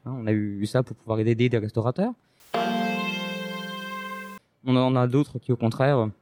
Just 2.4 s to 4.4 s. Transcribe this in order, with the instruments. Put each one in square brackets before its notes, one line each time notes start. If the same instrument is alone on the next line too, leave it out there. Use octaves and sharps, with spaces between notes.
[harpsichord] D3 G3 A3 [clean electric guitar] F3 [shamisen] A#3 [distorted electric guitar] C5